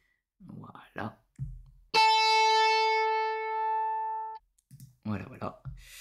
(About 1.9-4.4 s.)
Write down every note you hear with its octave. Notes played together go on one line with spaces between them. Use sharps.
A4 A5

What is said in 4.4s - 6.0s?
Voilà, voilà.